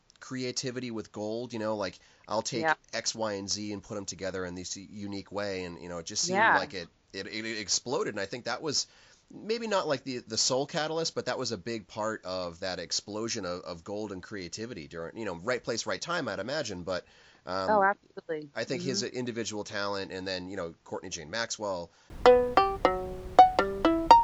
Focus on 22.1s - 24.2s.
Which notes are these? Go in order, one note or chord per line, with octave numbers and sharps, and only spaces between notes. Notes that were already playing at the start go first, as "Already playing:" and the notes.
B3
G4
F#3
F#5
G3
E4
A#5